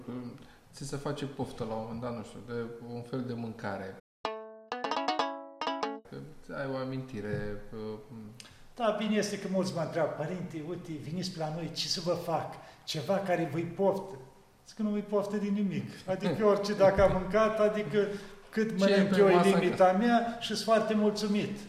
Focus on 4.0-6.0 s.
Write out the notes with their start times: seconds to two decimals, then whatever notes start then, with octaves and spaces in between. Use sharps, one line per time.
4.25 A3
4.72 B3
4.84 A3 C#4
4.91 D#4
4.96 C#4 E4
5.08 D#4 F#4
5.19 C#4 E4
5.61 D#4
5.67 C#4 E4
5.83 A3 C#4